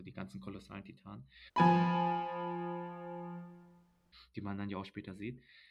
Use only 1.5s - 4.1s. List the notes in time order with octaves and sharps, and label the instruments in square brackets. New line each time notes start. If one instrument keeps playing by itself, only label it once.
[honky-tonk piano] F3 G#5 B5